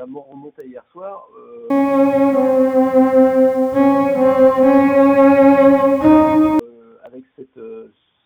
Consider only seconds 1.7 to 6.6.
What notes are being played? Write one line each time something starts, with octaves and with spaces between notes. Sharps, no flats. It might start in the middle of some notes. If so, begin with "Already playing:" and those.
Already playing: C#4
C4
C#4
C4
C#4
D#4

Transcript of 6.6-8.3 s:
avec cette